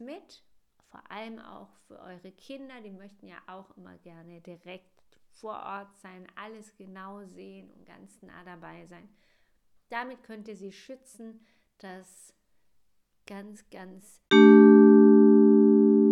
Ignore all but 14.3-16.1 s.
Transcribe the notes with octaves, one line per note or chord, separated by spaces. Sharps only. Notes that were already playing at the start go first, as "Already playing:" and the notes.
A3 D4 G4